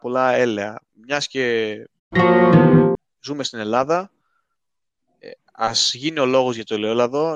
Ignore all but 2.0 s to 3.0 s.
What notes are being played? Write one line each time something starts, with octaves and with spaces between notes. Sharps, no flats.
F3 F#3 A#3 F#4 A#6
C3 D#3 E3 B3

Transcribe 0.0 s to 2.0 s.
πολλά έλαια. Μιας και